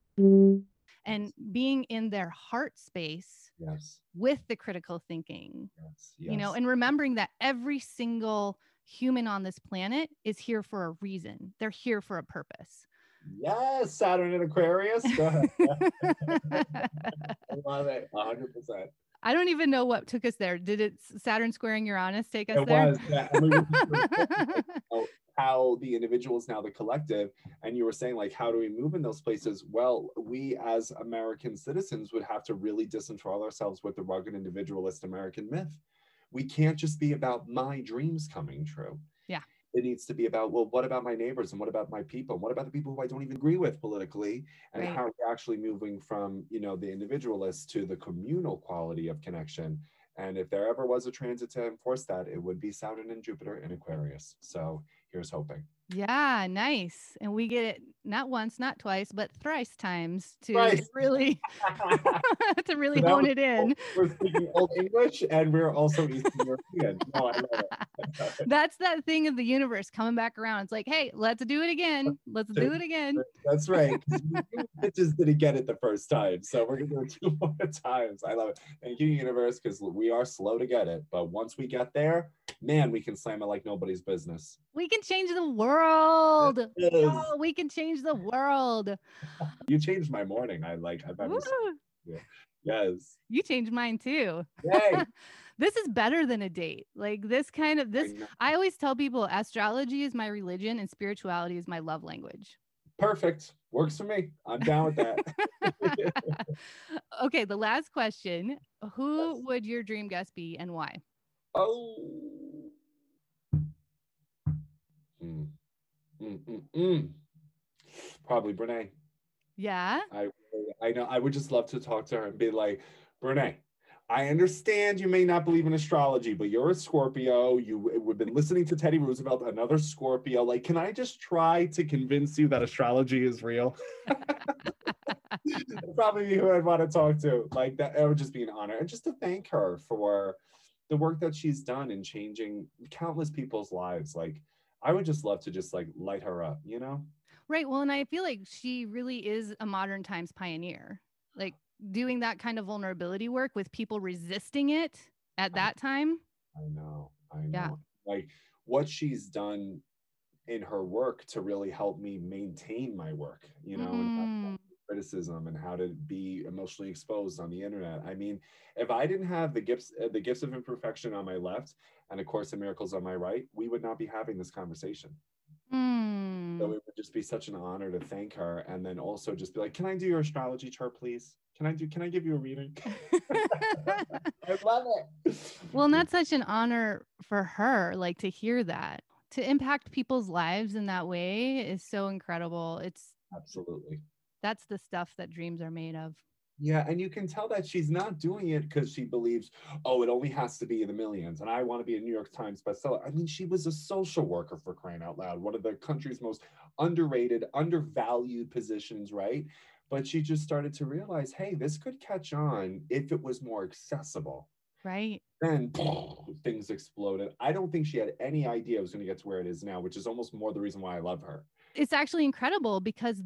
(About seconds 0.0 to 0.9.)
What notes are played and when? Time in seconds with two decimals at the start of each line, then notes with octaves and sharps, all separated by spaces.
0.19 G3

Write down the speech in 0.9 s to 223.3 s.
and being in their heart space Yes. with the critical thinking, Yes. you know, and remembering that every single human on this planet is here for a reason. They're here for a purpose. Yes, Saturn and Aquarius. Go ahead. Love it. 100%. I don't even know what took us there. Did it Saturn squaring Uranus take us It there? was. Yeah. And we how the individual is now the collective. And you were saying, like, how do we move in those places? Well, we as American citizens would have to really disenthrall ourselves with the rugged individualist American myth. We can't just be about my dreams coming true. Yeah. It needs to be about, well, what about my neighbors and what about my people? And what about the people who I don't even agree with politically? And Right. how are we actually moving from, you know, the individualist to the communal quality of connection? And if there ever was a transit to enforce that, it would be Saturn and Jupiter in Aquarius. So here's hoping. Yeah, nice. And we get it not once, not twice, but thrice times to Thrice. really to really So hone was it in. we're speaking Old English and we're also Eastern European. No, I love it. That's that thing of the universe coming back around. It's like, hey, let's do it again. Let's do it again. That's right. we just didn't get it the first time. So we're going to do it two more times. I love it. Thank you, universe, because we are slow to get it. But once we get there, man, we can slam it like nobody's business. We can change the world. Oh, we can change the world. You changed my morning. I like, I've ever. Yes. You changed mine too. This is better than a date. Like this kind of this I. I always tell people astrology is my religion and spirituality is my love language. Perfect. Works for me. I'm down with that. okay, the last question. Who Yes. would your dream guest be and why? oh. Mm. Mm, mm, mm. Probably Brene. Yeah. I I know I would just love to talk to her and be like, Brene, I understand you may not believe in astrology, but you're a Scorpio. You we've been listening to Teddy Roosevelt, another Scorpio. Like, can I just try to convince you that astrology is real? Probably be who I'd want to talk to. Like that, it would just be an honor, and just to thank her for the work that she's done in changing countless people's lives. Like, I would just love to just like light her up, you know? Right. Well, and I feel like she really is a modern times pioneer. Like doing that kind of vulnerability work with people resisting it at that time. I know. I know. Yeah. Like what she's done in her work to really help me maintain my work, you know, Mm. Criticism and how to be emotionally exposed on the internet. I mean, if I didn't have the gifts, uh, the gifts of imperfection on my left and a course in miracles on my right, we would not be having this conversation. Mm. So it would just be such an honor to thank her, and then also just be like, "Can I do your astrology chart, please? Can I do? Can I give you a reading?" I love it. well, and that's such an honor for her, like to hear that. To impact people's lives in that way is so incredible. It's absolutely. That's the stuff that dreams are made of. Yeah, and you can tell that she's not doing it because she believes, oh, it only has to be in the millions, and I want to be a New York Times bestseller. I mean, she was a social worker for crying out loud, one of the country's most underrated, undervalued positions, right? But she just started to realize, hey, this could catch on if it was more accessible. Right. Then things exploded. I don't think she had any idea it was going to get to where it is now, which is almost more the reason why I love her. It's actually incredible because